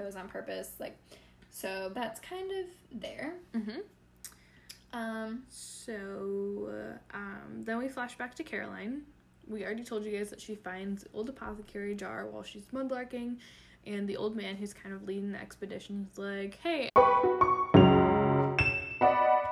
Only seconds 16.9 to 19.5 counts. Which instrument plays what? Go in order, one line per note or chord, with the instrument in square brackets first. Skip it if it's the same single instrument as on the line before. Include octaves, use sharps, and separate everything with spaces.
[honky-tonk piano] B4 G5 B5 C#6
F#4
C#6
C#2 F#2 F#3 F7
E7
D5 D#5 F#5 B5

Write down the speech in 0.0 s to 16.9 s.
was on purpose, like so that's kind of there. Mm-hmm. Um So, uh, um, then we flash back to Caroline. We already told you guys that she finds old apothecary jar while she's mudlarking, and the old man who's kind of leading the expedition is like, "Hey,